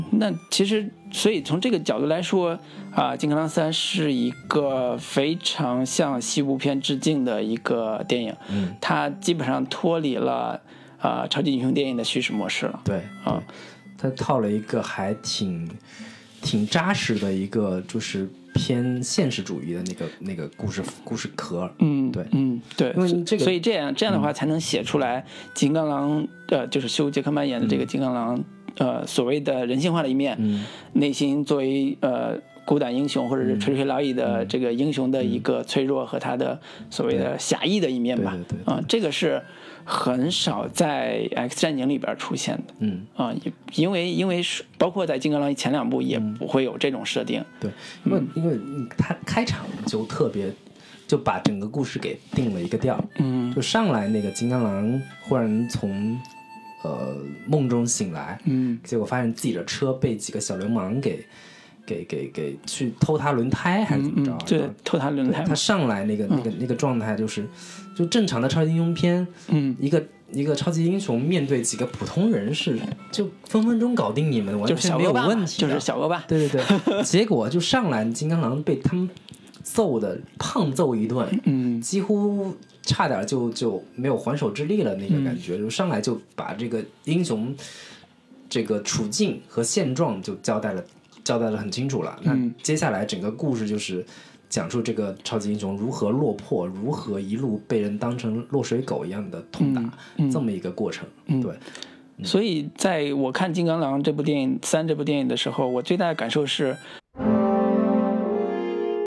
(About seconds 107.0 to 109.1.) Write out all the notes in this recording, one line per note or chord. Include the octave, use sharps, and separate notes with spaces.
G3 A3 C4
A#3 F4 G#4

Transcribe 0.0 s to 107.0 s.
那其实，所以从这个角度来说，啊，《金刚狼三》是一个非常向西部片致敬的一个电影，嗯，它基本上脱离了啊、超级英雄电影的叙事模式了。对啊，它套了一个还挺挺扎实的一个，就是偏现实主义的那个那个故事故事壳。嗯，对。嗯，对，因为这个嗯所以这样这样的话才能写出来金刚狼，呃，就是休·杰克曼演的这个金刚狼，呃，所谓的人性化的一面，嗯。内心作为呃孤胆英雄或者是垂垂老矣嗯。的这个英雄的一个脆弱和他的所谓的侠义的一面吧。啊，这个是 很少在 X 战警里边出现的。嗯，啊，也因为因为是包括在金刚狼前两部也嗯。不会有这种设定，对，因为因为他开场就特别就把整个故事给定了一个调，嗯。就上来那个金刚狼忽然从呃梦中醒来，嗯。结果发现自己的车被几个小流氓给给给给去偷他轮胎还是怎么着对，偷他轮胎他，上来那个那个那个状态就是，就正常的超级英雄片，嗯，一个一个超级英雄面对几个普通人是就分分钟搞定你们，完全没有问题的，就是小恶霸，对对对， 结果就上来金刚狼被他们揍的胖揍一顿，嗯。几乎差点就就没有还手之力了那个感觉，就上来就把这个英雄这个处境和现状就交代了交代的很清楚了。那嗯。接下来整个故事就是讲述这个超级英雄如何落魄，如何一路被人当成落水狗一样的痛打，嗯这么一个过程。嗯。对，所以在我看《金刚狼》这部电影三这部电影的时候，我最大的感受是，